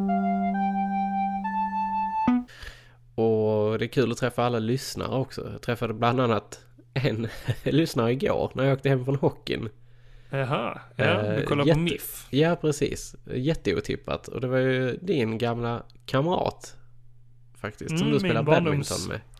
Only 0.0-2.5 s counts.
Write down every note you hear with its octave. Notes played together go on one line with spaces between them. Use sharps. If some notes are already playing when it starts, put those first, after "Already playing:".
Already playing: G3
F5
G5
A5
B3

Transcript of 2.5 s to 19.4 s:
Och det är kul att träffa alla lyssnare också. Jag träffade bland annat en lyssnare igår när jag åkte hem från hockeyn. Jaha, ja, Eh, du kollar jätte- på MIF. Ja, precis. Jätteotippat. Och det var ju din gamla kamrat faktiskt som Mm, du min spelar barndoms- badminton med.